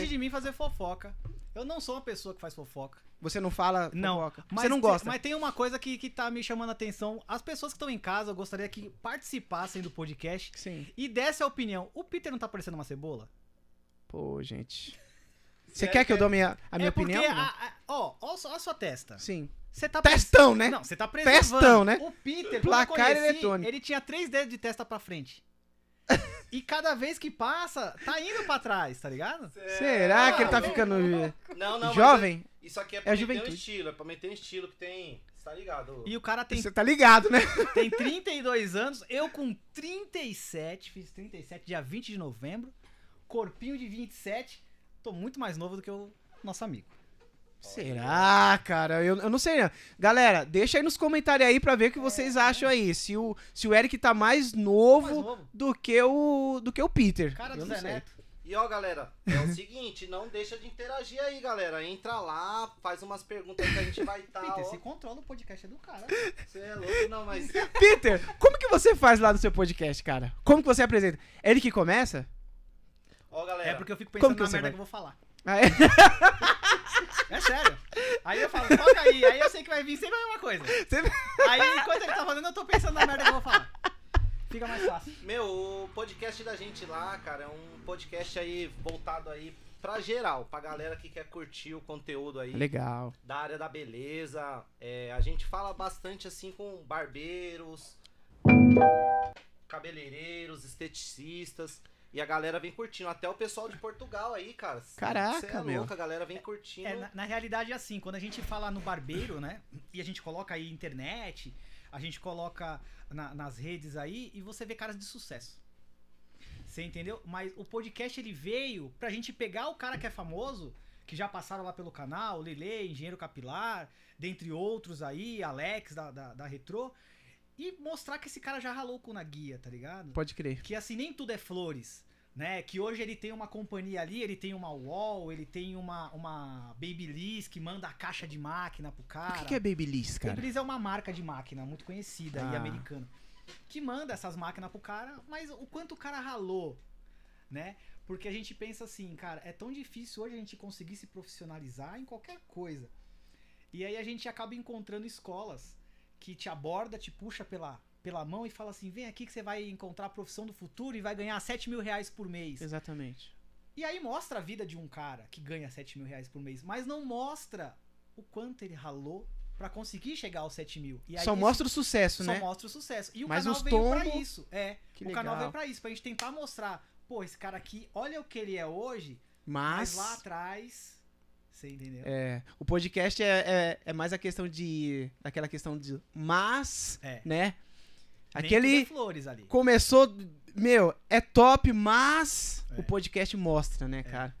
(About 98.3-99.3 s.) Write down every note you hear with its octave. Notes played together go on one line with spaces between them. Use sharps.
G1 A2 B3 D7
B4 D#5 G5